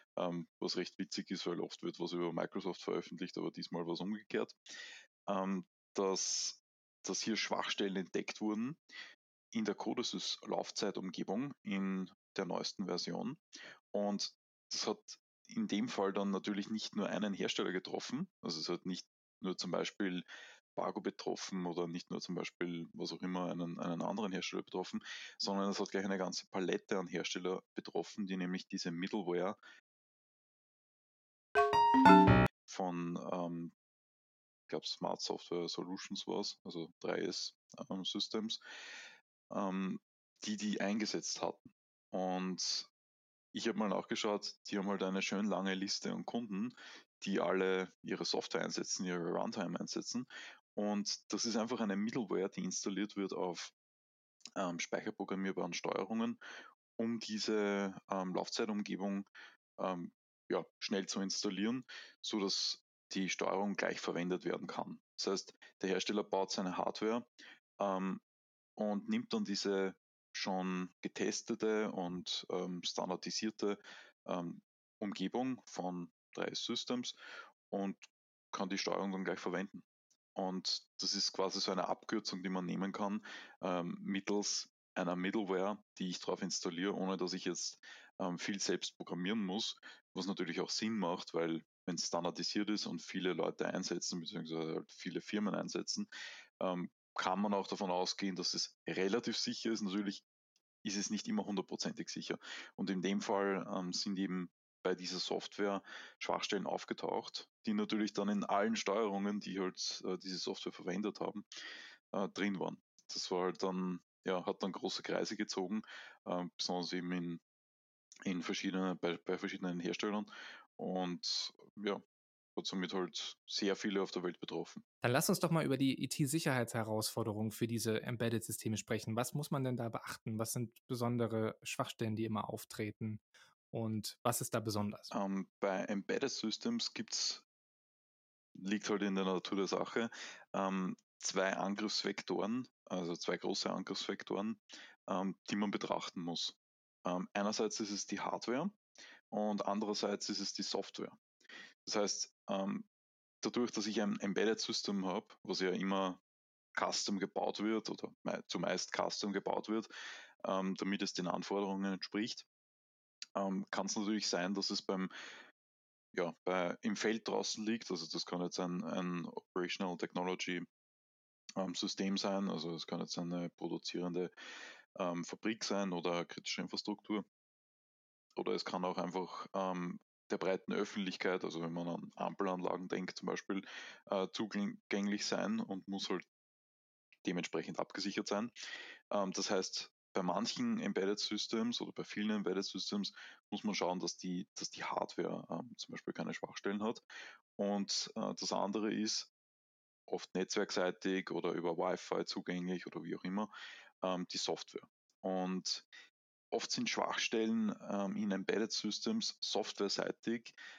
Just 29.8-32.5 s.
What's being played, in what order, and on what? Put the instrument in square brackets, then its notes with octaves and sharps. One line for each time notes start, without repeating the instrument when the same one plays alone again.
[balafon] G#4 F5 C#6
[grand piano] A#5
[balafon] C4
[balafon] F#3 D4 G4 [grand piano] A5
[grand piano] B1